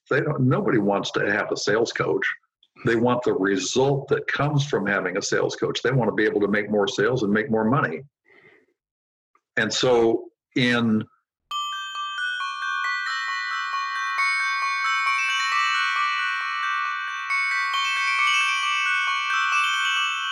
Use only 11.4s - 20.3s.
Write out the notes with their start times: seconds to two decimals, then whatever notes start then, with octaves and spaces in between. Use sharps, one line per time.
11.51 D6 G7
11.73 G6
11.95 D6
12.18 F#6
12.40 C#6
12.62 G6
12.84 C#6 B6
13.06 E6 G6 A#6
13.28 C#6
13.51 E6 G6
13.73 C#6
13.95 G6
14.18 C#6 C#7
14.40 G6
14.62 C#6
14.84 E6 G6
15.06 C#6 D7
15.18 E7
15.29 G6 F#7
15.40 A#6
15.52 D6 B6
15.74 F#6
15.96 D6
16.19 F#6
16.41 C#6
16.63 G6
16.85 D6
17.08 G6
17.30 C#6 C#7
17.51 G6 B6
17.74 C#6 G7
17.85 E7
17.96 G6 C#7
18.08 D7
18.19 D6 C#7
18.27 F#7
18.34 E7
18.41 G6
18.48 D7
18.63 D6
18.86 F#6
19.07 C#6
19.30 E6 G6
19.52 D6 E7
19.64 G7
19.74 F#6 G7
19.85 F#7
19.96 D6 F#7